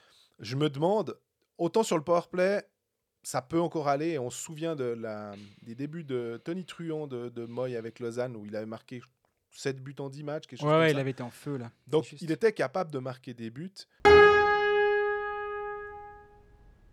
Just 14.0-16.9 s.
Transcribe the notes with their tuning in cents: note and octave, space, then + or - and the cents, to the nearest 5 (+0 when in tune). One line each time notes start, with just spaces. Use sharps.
G#4 -10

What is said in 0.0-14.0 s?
Je me demande, autant sur le powerplay, ça peut encore aller. et On se souvient de la, des débuts de Tony Truant de, de Moy avec Lausanne, où il avait marqué 7 buts en 10 matchs, quelque chose Ouais, comme ouais, ça. il avait été en feu là. Donc, il était capable de marquer des buts.